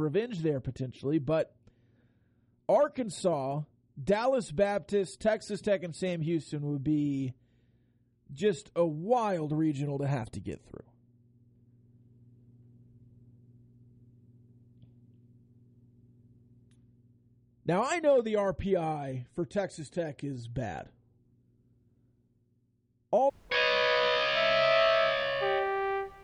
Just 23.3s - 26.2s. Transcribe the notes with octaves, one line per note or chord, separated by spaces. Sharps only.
B4 C#5 D#5
E5
G4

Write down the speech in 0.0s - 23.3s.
revenge there potentially, but Arkansas Dallas Baptist, Texas Tech, and Sam Houston would be just a wild regional to have to get through. Now, I know the RPI for Texas Tech is bad. All